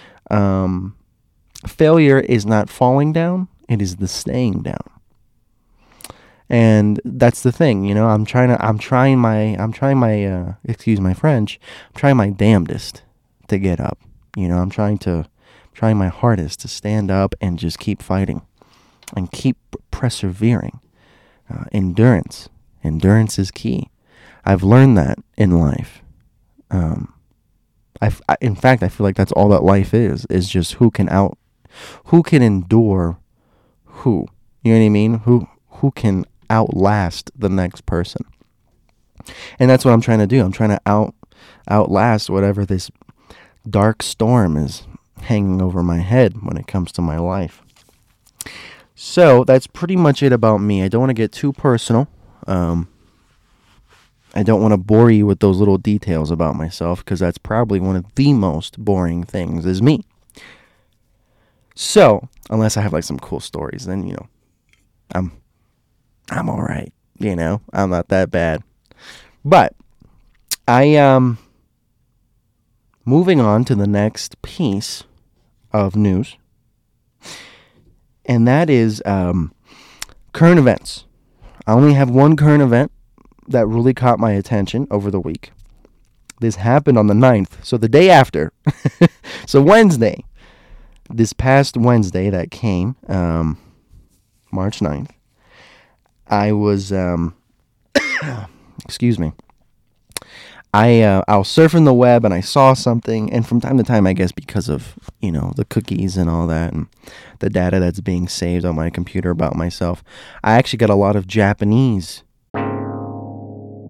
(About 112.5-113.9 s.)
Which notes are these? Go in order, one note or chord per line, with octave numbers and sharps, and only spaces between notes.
G#2 C#3 A3 A#3 C4 F4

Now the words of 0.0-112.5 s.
um, failure is not falling down, it is the staying down. And that's the thing, you know, I'm trying to I'm trying my I'm trying my uh, excuse my French, I'm trying my damnedest to get up. You know, I'm trying to trying my hardest to stand up and just keep fighting and keep persevering uh, endurance. Endurance is key. I've learned that in life. Um, I, in fact, I feel like that's all that life is, is just who can out, who can endure who. You know what I mean? Who, who can outlast the next person. And that's what I'm trying to do. I'm trying to out, outlast whatever this dark storm is hanging over my head when it comes to my life. So that's pretty much it about me. I don't want to get too personal. Um, I don't want to bore you with those little details about myself because that's probably one of the most boring things is me. So, unless I have like some cool stories, then you know, I'm I'm all right. You know, I'm not that bad. But I um moving on to the next piece of news, and that is um, current events. I only have one current event that really caught my attention over the week. This happened on the 9th, so the day after. so Wednesday, this past Wednesday that came, um, March 9th, I was, um, excuse me, I uh, I was surfing the web and I saw something, and from time to time, I guess because of you know the cookies and all that, and the data that's being saved on my computer about myself, I actually got a lot of Japanese